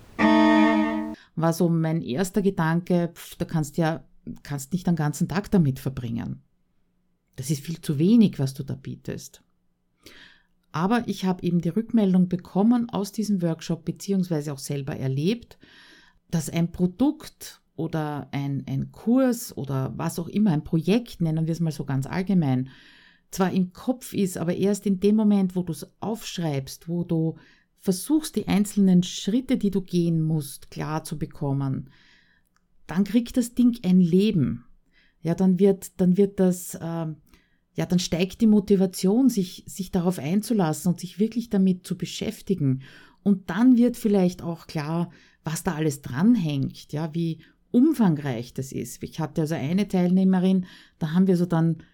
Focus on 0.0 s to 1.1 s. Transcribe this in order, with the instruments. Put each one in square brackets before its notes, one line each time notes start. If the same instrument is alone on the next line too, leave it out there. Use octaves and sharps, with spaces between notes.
[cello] A3 D#4